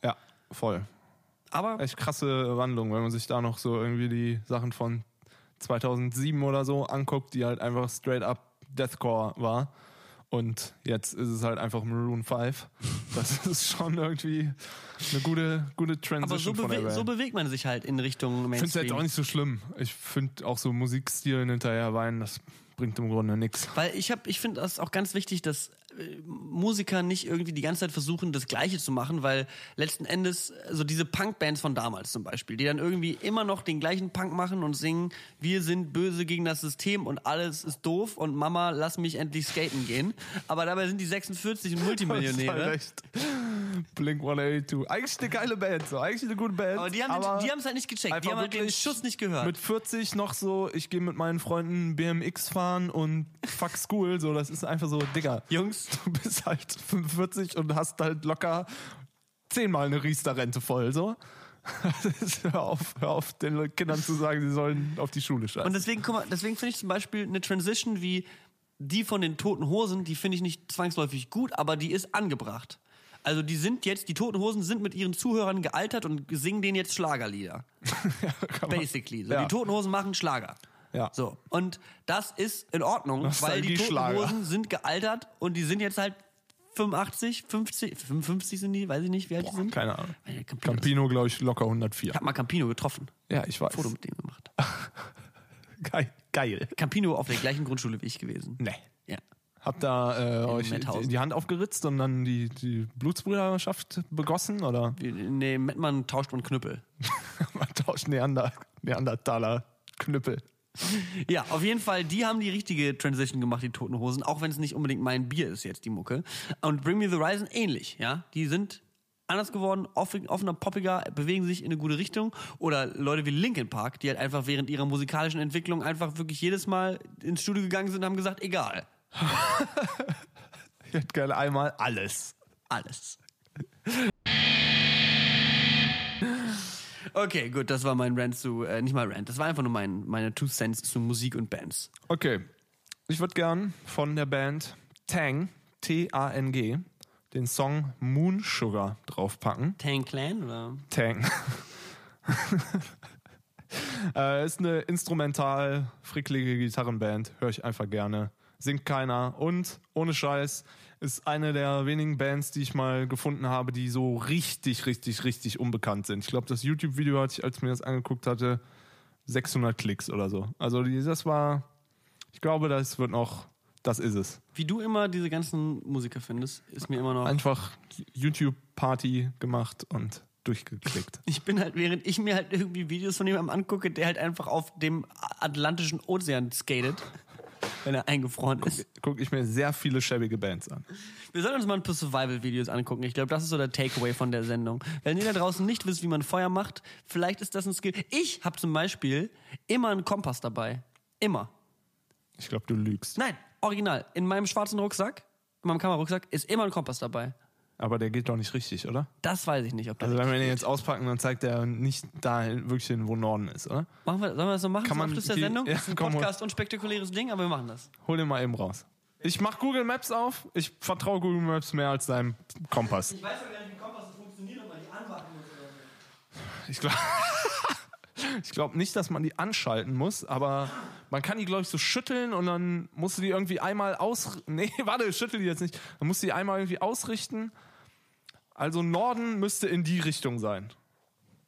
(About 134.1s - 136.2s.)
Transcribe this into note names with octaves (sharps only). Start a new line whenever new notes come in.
D2 B3